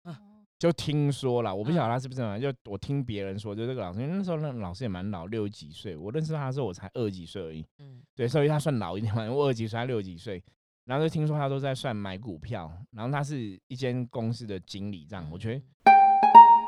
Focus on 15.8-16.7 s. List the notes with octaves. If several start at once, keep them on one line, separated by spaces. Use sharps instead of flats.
G5
G#5
A#5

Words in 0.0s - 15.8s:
就听说了，我不晓得他是不是嘛，就我听别人说，就这个老师，因为那时候那老师也蛮老，六十几岁。我认识他的时候，我才二十几岁而已。嗯，对，所以他算老一点嘛，我二十几岁，他六十几岁。然后就听说他都在算买股票，然后他是一间公司的经理，这样我觉得